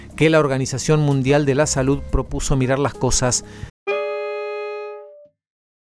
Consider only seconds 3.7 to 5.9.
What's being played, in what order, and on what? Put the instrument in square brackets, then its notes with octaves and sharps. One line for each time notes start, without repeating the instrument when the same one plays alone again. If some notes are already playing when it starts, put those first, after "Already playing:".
[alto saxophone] G#4 [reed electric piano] D5 D#6